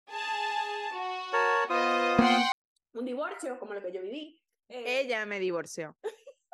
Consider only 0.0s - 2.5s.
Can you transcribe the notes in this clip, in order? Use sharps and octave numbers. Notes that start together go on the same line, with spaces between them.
G#4 A5
F#4
A#4 C#5 A5
B3 F4 C5 D#5 D#6
A#3 B3 F#5 G5 C6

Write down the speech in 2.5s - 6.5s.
Un divorcio, como lo que yo viví. Eh, Ella me divorció.